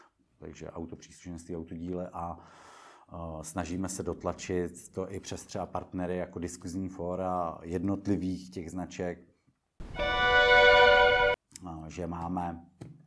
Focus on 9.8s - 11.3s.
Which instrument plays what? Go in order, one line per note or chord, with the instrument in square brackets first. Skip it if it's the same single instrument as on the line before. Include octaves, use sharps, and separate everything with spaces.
[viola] B4 F#5 [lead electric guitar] D5